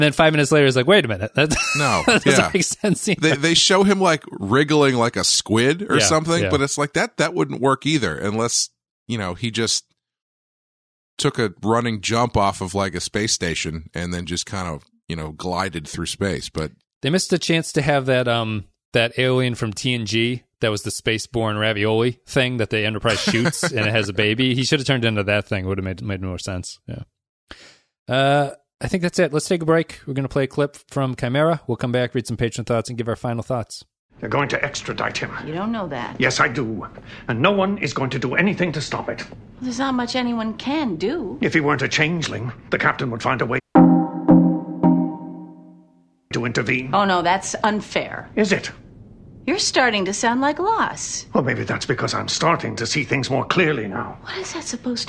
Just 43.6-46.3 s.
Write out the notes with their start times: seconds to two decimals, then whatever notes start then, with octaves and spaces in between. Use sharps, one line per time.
43.75 F3 C4 D#4
44.29 F3 C4 D#4
44.83 F3 C4 D#4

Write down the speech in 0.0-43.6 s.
then five minutes later, I was like, wait a minute, that, No, that doesn't yeah. make sense. they they show him like wriggling like a squid or Yeah, something, yeah. but it's like that that wouldn't work either unless you know he just took a running jump off of like a space station and then just kind of you know glided through space. But they missed a chance to have that um that alien from TNG that was the spaceborne ravioli thing that the Enterprise shoots and it has a baby. He should have turned into that thing. Would have made made more sense. Yeah. Uh, I think that's it. Let's take a break. We're going to play a clip from Chimera. We'll come back, read some patron thoughts, and give our final thoughts. They're going to extradite him. You don't know that. Yes, I do. And no one is going to do anything to stop it. There's not much anyone can do. If he weren't a changeling, the captain would find a way